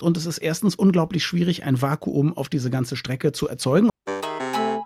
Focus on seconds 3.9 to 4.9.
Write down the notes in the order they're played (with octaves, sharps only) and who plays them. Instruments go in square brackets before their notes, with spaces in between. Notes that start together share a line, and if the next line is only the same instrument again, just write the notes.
[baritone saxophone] G2 [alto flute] G4
[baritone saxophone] D#3 [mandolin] G#4 E5
[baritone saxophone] C3
[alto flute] A3 [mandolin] G#5 B5 E6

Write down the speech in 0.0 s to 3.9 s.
Und es ist erstens unglaublich schwierig, ein Vakuum auf diese ganze Strecke zu erzeugen.